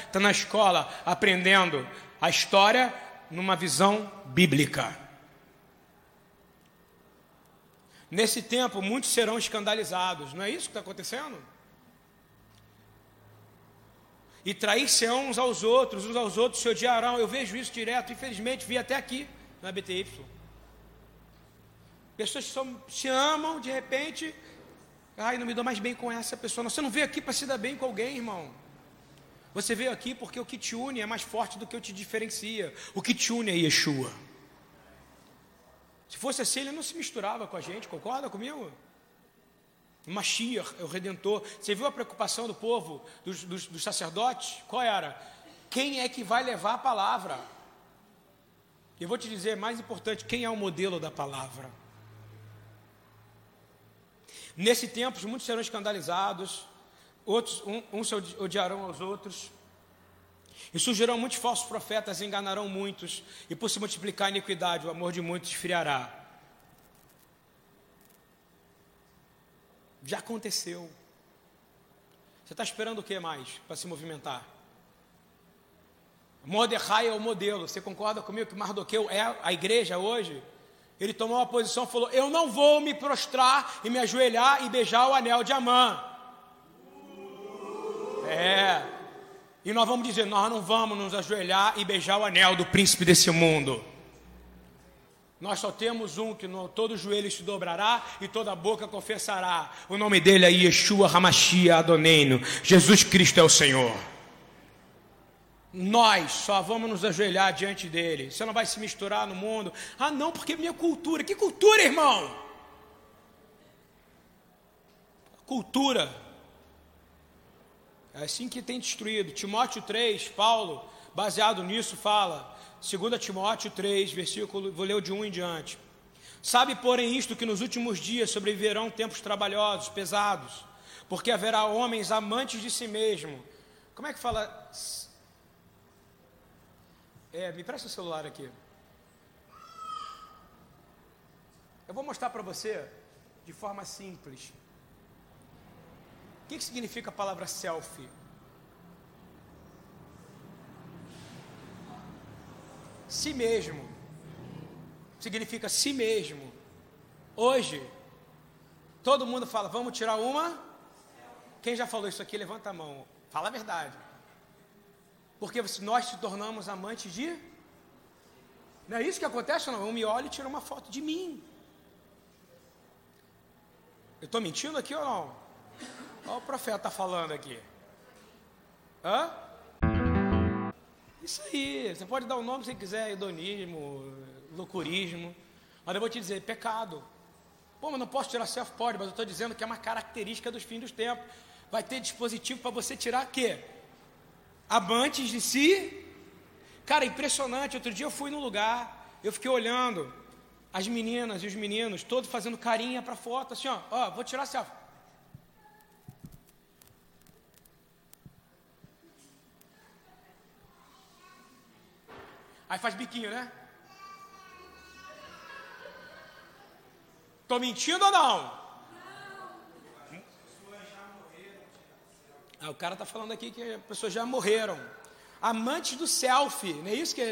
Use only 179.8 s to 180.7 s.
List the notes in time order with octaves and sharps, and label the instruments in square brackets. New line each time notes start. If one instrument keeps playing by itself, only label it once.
[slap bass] E2 [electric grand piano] A2
[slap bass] F2
[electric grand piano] B3
[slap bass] E2
[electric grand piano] G3
[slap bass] F2 [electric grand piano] A2